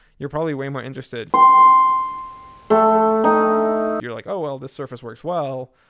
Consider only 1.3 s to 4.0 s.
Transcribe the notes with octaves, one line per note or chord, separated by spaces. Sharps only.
C6
A3
D#4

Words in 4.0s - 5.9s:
You're like oh well this surface works well.